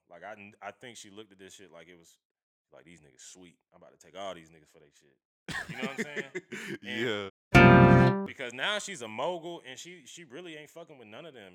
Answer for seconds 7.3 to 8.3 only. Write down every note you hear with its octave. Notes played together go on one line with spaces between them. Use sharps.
B1 F#2 C3 F3 G3 A#3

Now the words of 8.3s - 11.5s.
Because now she's a mogul and she she really ain't fucking with none of them.